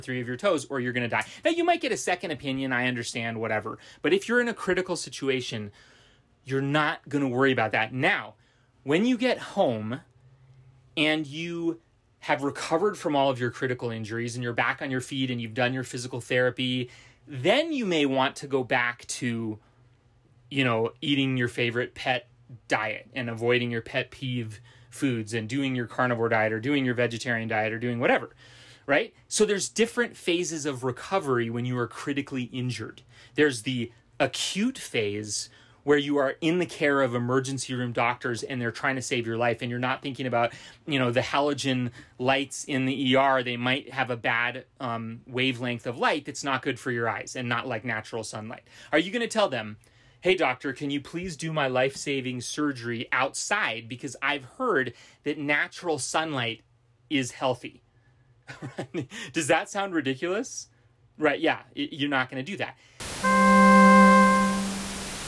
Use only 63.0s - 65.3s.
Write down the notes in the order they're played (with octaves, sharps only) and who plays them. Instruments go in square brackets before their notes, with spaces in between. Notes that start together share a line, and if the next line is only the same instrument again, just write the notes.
[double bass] G3 [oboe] C5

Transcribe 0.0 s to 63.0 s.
three of your toes or you're going to die. Now, you might get a second opinion, I understand, whatever. But if you're in a critical situation, you're not going to worry about that. Now, when you get home and you have recovered from all of your critical injuries and you're back on your feet and you've done your physical therapy, then you may want to go back to, you know, eating your favorite pet diet and avoiding your pet peeve foods and doing your carnivore diet or doing your vegetarian diet or doing whatever. Right? So there's different phases of recovery when you are critically injured. There's the acute phase where you are in the care of emergency room doctors and they're trying to save your life and you're not thinking about you know the halogen lights in the er they might have a bad um, wavelength of light that's not good for your eyes and not like natural sunlight. Are you going to tell them hey doctor can you please do my life-saving surgery outside? Because i've heard that natural sunlight is healthy. Does that sound ridiculous? Right yeah you're not going to do that